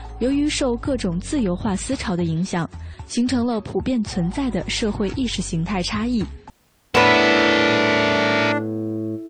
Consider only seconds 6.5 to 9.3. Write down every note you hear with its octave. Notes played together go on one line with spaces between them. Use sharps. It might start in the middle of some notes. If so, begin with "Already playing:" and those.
A2 B3 D4 A#4 B4 E5